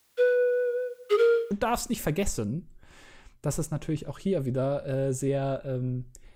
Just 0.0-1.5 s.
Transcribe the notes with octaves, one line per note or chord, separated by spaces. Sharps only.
B4
G#4
A#4